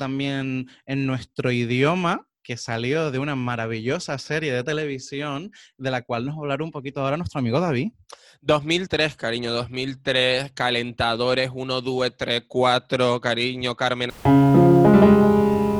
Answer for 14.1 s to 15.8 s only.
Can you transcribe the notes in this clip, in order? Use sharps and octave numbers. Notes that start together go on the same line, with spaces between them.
C#3
F3
G#3
G3
G#3